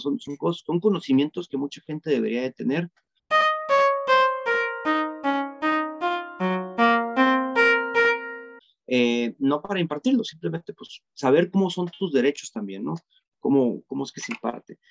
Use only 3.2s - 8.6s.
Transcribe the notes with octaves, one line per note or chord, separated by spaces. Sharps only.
D#5
C#5
C5
A#4
D#4
C#4
D#4
F4
F#3
A#3
C4
A#4
A#4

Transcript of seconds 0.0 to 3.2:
Son, son, son conocimientos que mucha gente debería de tener,